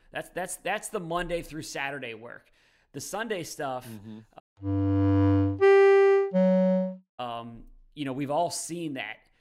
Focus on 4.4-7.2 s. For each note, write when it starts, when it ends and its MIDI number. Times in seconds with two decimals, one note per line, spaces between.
4.59 5.55 43
5.61 6.27 67
6.34 6.94 54